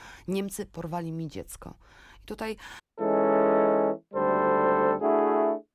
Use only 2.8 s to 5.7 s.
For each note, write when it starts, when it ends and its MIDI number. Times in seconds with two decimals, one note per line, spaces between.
2.99 3.90 52
2.99 3.90 56
2.99 3.90 61
2.99 3.90 63
2.99 3.90 69
4.13 4.93 32
4.13 4.93 38
4.13 4.93 55
4.13 4.93 69
4.13 4.93 72
5.00 5.52 57
5.00 5.52 62
5.00 5.52 64
5.00 5.52 66
5.00 5.52 68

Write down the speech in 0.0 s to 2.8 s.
Niemcy porwali mi dziecko. I tutaj